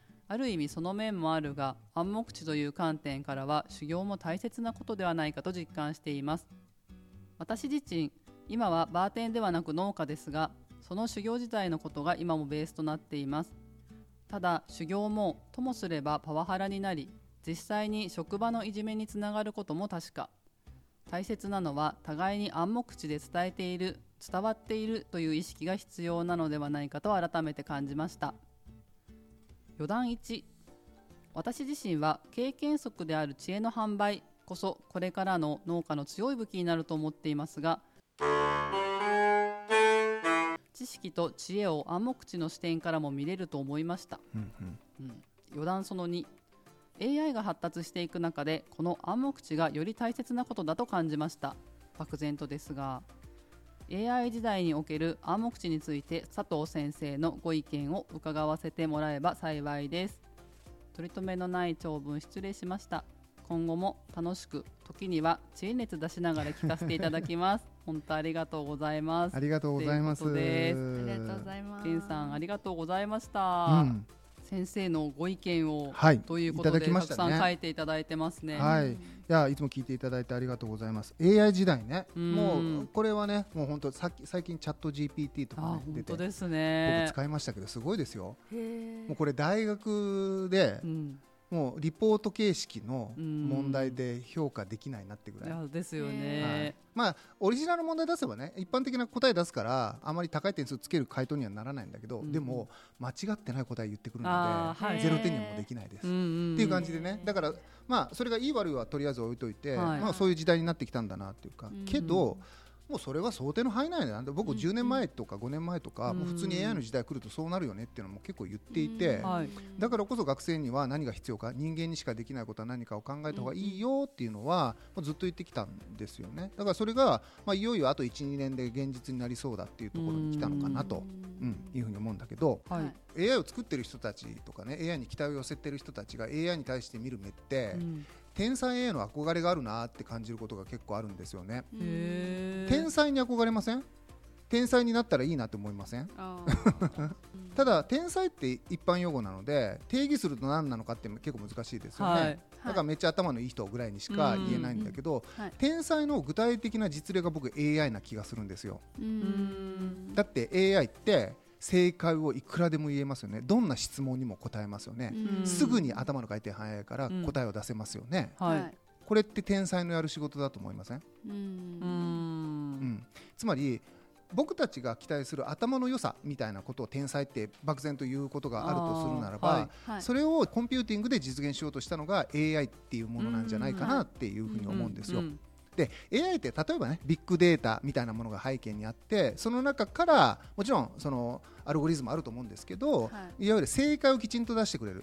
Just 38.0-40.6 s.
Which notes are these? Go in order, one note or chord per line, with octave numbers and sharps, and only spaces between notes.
D2
G3
G#3
A3
E3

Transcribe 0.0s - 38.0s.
ある意味その面もあるが暗黙知という観点からは修行も大切なことではないかと実感しています。私自身今はバーテンではなく農家ですがその修行時代のことが今もベースとなっています。ただ修行もともすればパワハラになり実際に職場のいじめにつながることも確か。大切なのは互いに暗黙知で伝えている伝わっているという意識が必要なのではないかと改めて感じました。余談1 私自身は経験則である知恵の販売こそこれからの農家の強い武器になると思っていますが